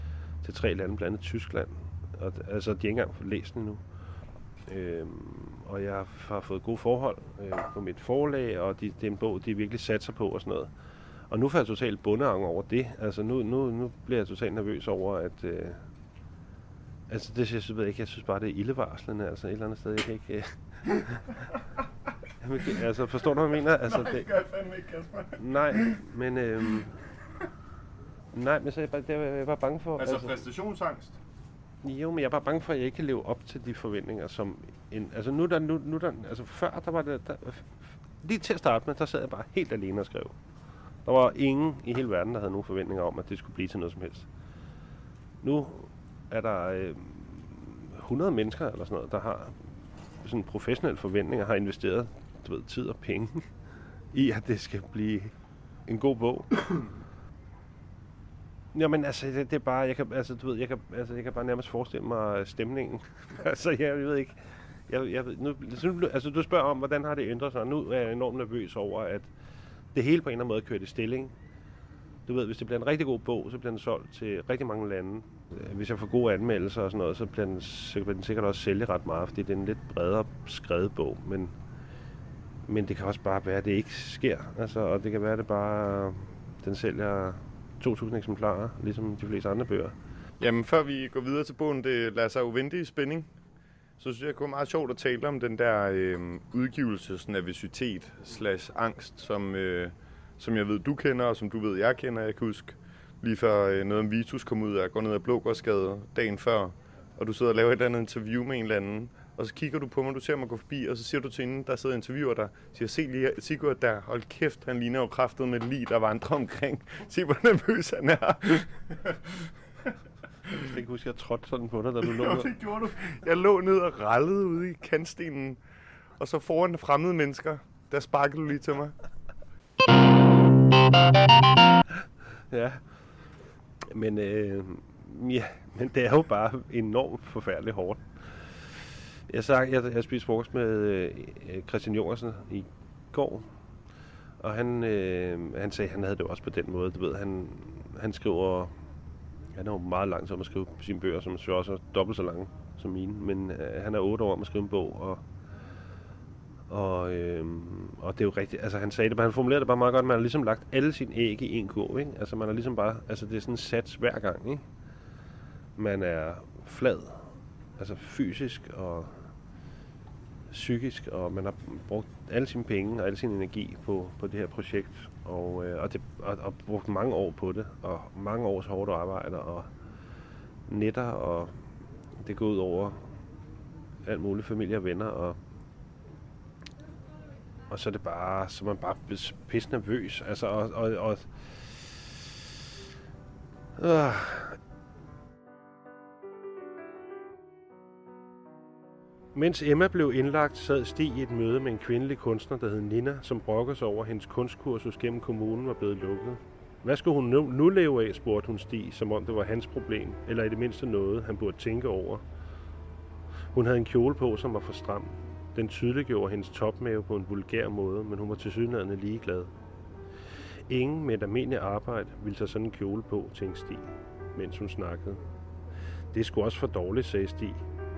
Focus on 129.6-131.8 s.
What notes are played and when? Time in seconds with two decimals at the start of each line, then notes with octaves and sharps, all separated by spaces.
129.80 C5
129.88 C2 C3 G3 C4 F4 A#4
130.72 G4 C5
130.93 C5 F5
131.14 D5 G5
131.29 F5 A#5
131.43 G5 C6
131.57 F3 C4 F4 F5 A#5